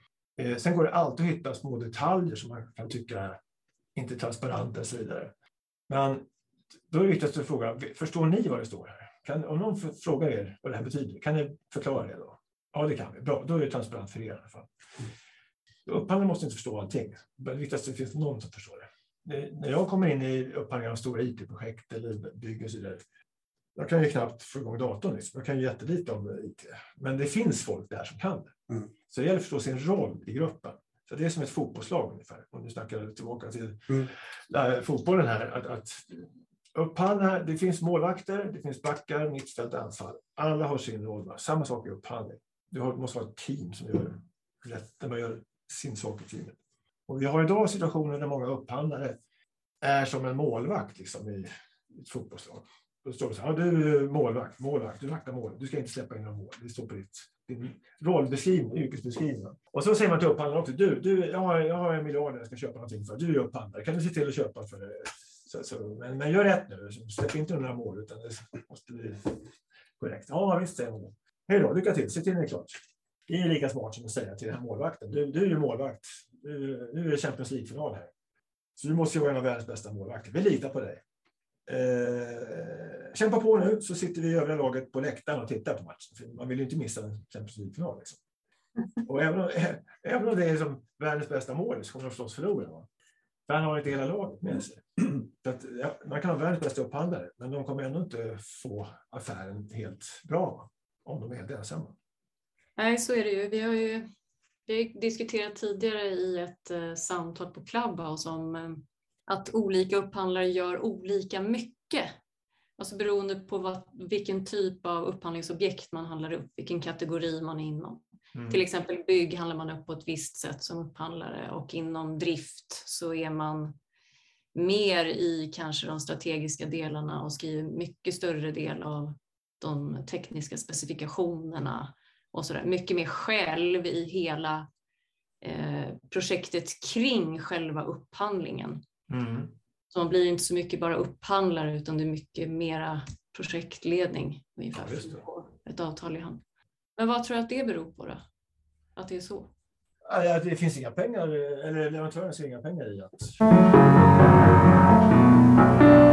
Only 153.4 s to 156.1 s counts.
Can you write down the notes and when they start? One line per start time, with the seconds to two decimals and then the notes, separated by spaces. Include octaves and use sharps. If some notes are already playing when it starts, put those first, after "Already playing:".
Already playing: A3
153.51 F#3
153.74 C#3
153.96 F#2
154.20 G#1
154.43 F#2
154.66 F#3
154.89 A3
155.11 B2
155.35 B2
155.57 B1
155.80 D4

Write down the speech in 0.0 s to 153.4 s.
Eh, sen går det alltid att hitta små detaljer som man kan tycka är inte transparenta och så vidare. Men då är det viktigt att fråga, förstår ni vad det står här? Kan, om någon frågar er vad det här betyder, kan ni förklara det då? Ja, det kan vi. Bra, då är det transparent för er i alla fall. Mm. Upphandlaren måste inte förstå allting. Det viktigaste är att det finns någon som förstår det. när jag kommer in i upphandlingar av stora IT-projekt eller bygger och så vidare, jag kan ju knappt få igång datorn. Liksom. Jag kan ju jättelite om IT. Men det finns folk där som kan det. Mm. Så det gäller att förstå sin roll i gruppen. Så det är som ett fotbollslag ungefär. Om du snackar tillbaka till mm. fotbollen här. Att, att upphandla, det finns målvakter, det finns backar, mittfält, anfall. Alla har sin roll. Samma sak i upphandling. Du måste ha ett team som gör rätt, när man gör sin sak i teamet. Och vi har idag situationer där många upphandlare är som en målvakt liksom, i ett fotbollslag. Då står det så här, du är målvakt, målvakt, du vaktar mål, du ska inte släppa in några mål. Det står på ditt, din rollbeskrivning, yrkesbeskrivning. Och så säger man till upphandlaren också, du, du jag, har, jag har en miljard jag ska köpa någonting för, du är upphandlare, kan du se till att köpa för det? Så, så, men, men gör rätt nu, släpp inte några mål utan det måste bli korrekt. Ja visst, säger hon. Hej då, lycka till, se till att det är klart. Det är lika smart som att säga till den här målvakten, du, du är ju målvakt, nu är det Champions League-final här. Så du måste ju vara en av världens bästa målvakter. Vi litar på dig. Eh, kämpa på nu så sitter vi i övriga laget på läktaren och tittar på matchen. För man vill ju inte missa en Champions League-final. Liksom. Och även om, även om det är som världens bästa mål så kommer de förstås förlora. För han har inte hela laget med sig. Att, ja, man kan ha världens bästa upphandlare, men de kommer ändå inte få affären helt bra om de är helt ensamma. Nej, så är det ju. Vi har ju vi har diskuterat tidigare i ett eh, samtal på Clubhouse om eh, att olika upphandlare gör olika mycket. Alltså beroende på vad, vilken typ av upphandlingsobjekt man handlar upp, vilken kategori man är inom. Mm. Till exempel bygg handlar man upp på ett visst sätt som upphandlare och inom drift så är man mer i kanske de strategiska delarna och skriver mycket större del av de tekniska specifikationerna och så där. Mycket mer själv i hela eh, projektet kring själva upphandlingen. Mm. Så man blir inte så mycket bara upphandlare utan det är mycket mera projektledning ungefär ja, ett avtal i hand. Men vad tror du att det beror på då? Att det är så? Det finns inga pengar, eller leverantören ser inga pengar i att